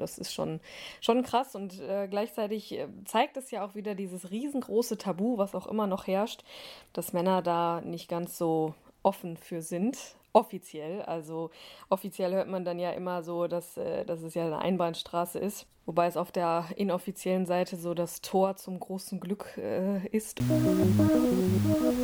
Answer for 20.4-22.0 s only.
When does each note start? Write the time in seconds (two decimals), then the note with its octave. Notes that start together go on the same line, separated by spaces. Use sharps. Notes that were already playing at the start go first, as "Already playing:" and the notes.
Already playing: B2
20.50 D#4
20.66 F#3
20.82 G#2
20.99 D#4
21.15 B3
21.31 F#3
21.48 G#2
21.64 D#4
21.80 B3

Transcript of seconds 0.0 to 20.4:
Das ist schon, schon krass und äh, gleichzeitig äh, zeigt es ja auch wieder die dieses riesengroße Tabu, was auch immer noch herrscht, dass Männer da nicht ganz so offen für sind. Offiziell. Also offiziell hört man dann ja immer so, dass, äh, dass es ja eine Einbahnstraße ist. Wobei es auf der inoffiziellen Seite so das Tor zum großen Glück äh, ist.